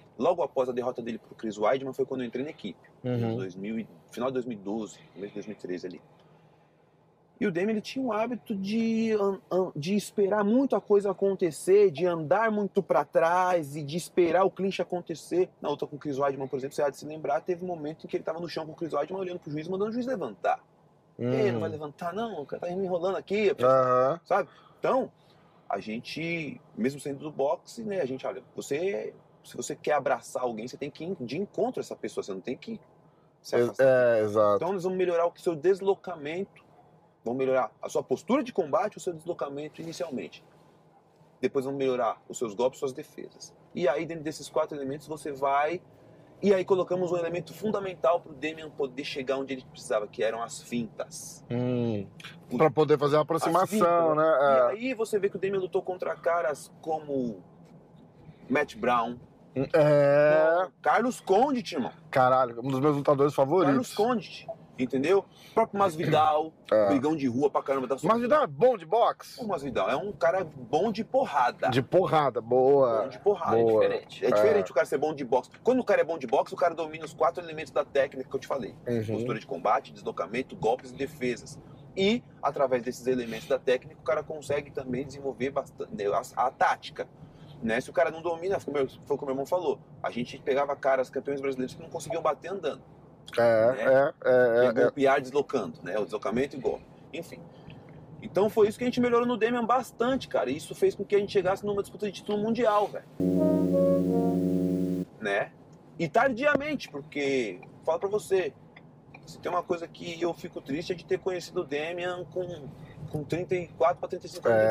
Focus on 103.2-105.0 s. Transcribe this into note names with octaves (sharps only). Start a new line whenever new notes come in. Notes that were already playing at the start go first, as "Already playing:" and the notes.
Already playing: F#2 F3
D#4 D#5
C#4 C#5
A#3 A#4